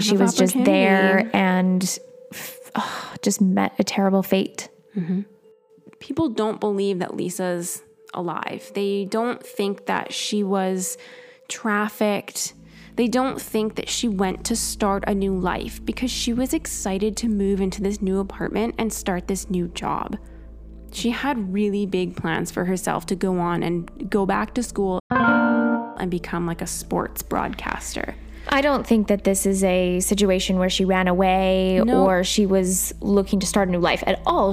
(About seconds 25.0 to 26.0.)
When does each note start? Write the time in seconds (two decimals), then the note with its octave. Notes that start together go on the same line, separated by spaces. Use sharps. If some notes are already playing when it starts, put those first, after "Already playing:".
25.11 B3
25.15 C5
25.20 A#3
25.24 A#4
25.28 D4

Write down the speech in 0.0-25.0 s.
she of was just there and oh, just met a terrible fate. Mm-hmm. people don't believe that Lisa's alive. They don't think that she was trafficked. They don't think that she went to start a new life because she was excited to move into this new apartment and start this new job. She had really big plans for herself to go on and go back to school